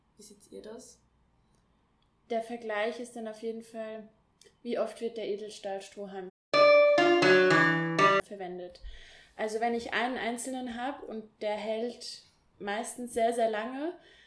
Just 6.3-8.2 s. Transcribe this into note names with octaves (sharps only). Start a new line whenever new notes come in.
D5
F4
F#3
E3
G3